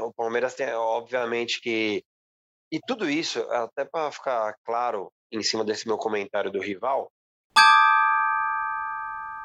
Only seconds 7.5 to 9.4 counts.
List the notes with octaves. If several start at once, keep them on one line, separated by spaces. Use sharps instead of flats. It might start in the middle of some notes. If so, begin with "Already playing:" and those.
A5 D6 D#6 G6 G#6 D7